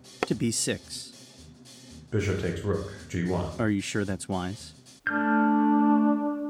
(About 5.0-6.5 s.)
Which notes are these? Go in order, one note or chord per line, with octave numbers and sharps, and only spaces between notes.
A3 D4 F6 G6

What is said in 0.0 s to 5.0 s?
to b6. Bishop takes rook, g1. Are you sure that's wise?